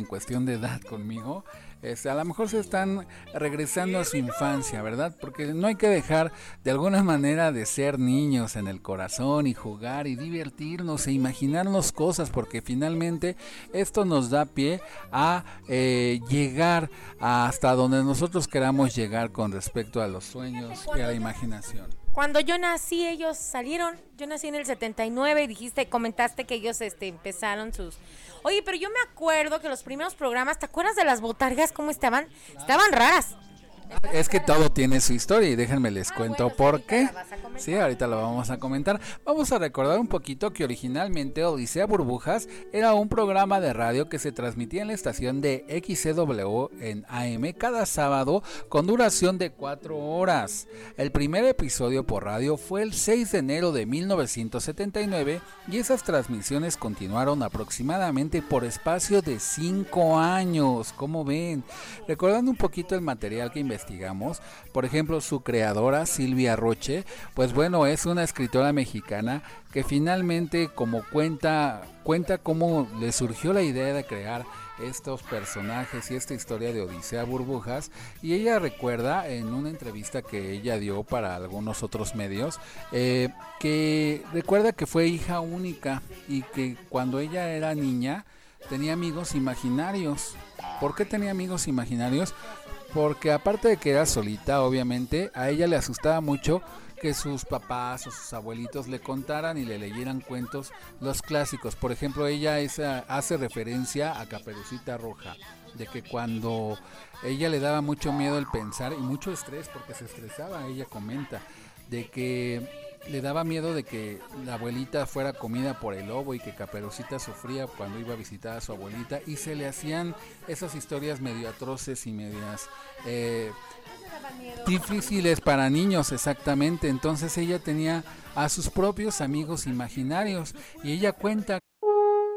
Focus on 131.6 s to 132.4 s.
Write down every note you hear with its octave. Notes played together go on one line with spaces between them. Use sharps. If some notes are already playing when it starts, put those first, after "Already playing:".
G#4